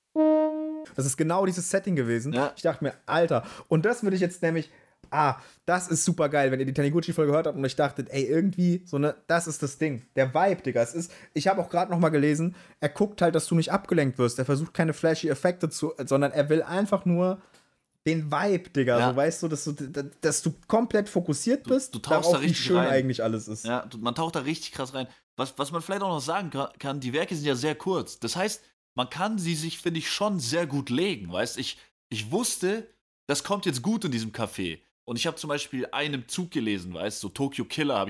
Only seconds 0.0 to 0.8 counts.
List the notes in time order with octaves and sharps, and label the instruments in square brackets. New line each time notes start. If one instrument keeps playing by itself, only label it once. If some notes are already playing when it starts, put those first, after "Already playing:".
[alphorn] D#4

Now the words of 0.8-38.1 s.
Das ist genau dieses Setting gewesen. Ja. Ich dachte mir, Alter. Und das würde ich jetzt nämlich. Ah, das ist super geil, wenn ihr die Taniguchi-Folge gehört habt und euch dachtet, ey, irgendwie, so ne, das ist das Ding. Der Vibe, Digga. Es ist, ich habe auch gerade noch mal gelesen, er guckt halt, dass du nicht abgelenkt wirst. Er versucht keine flashy Effekte zu, sondern er will einfach nur den Vibe, Digga. Ja. So weißt du dass, du, dass du komplett fokussiert bist, du, du tauchst darauf, da richtig wie schön rein. eigentlich alles ist. Ja, man taucht da richtig krass rein. Was, was man vielleicht auch noch sagen kann, die Werke sind ja sehr kurz. Das heißt, man kann sie sich, finde ich, schon sehr gut legen. Weißt ich, ich wusste, das kommt jetzt gut in diesem Café. Und ich habe zum Beispiel einen im Zug gelesen, weißt du, so Tokyo Killer habe